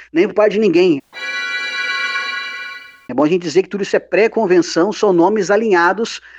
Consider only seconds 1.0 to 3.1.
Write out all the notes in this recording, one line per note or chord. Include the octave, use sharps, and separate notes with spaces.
C#6 F6 F#6 G#6 B6 D7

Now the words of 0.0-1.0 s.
nem por parte de ninguém.